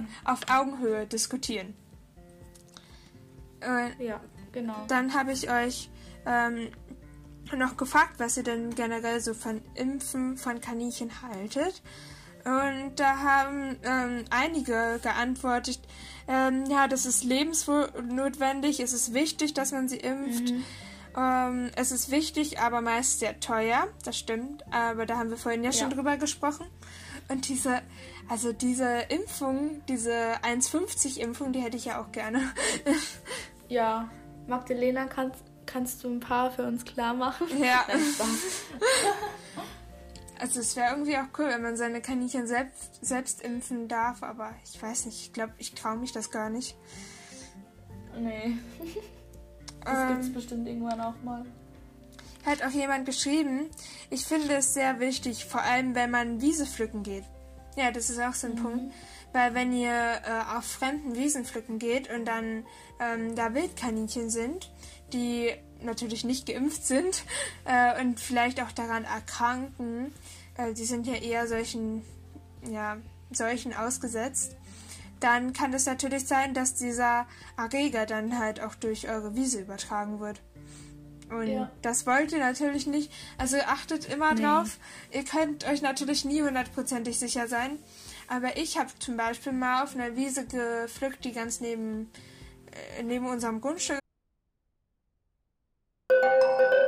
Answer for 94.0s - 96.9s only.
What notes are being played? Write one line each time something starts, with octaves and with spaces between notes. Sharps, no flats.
C5
G5
A#5
C5
C#5